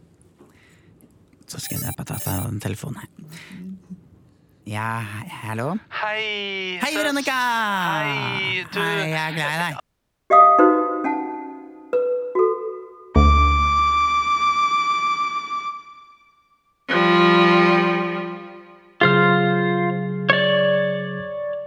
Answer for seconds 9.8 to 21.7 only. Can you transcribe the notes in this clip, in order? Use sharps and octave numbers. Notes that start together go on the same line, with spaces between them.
G4 D#5 F5 D#6
D#4 F#4 B4 C5
C#4 F#5 A5
B4
F#4 A4
D2 D6
F3 G3
C#3 F#3 F4 G#4 C5 F6
C#5 D5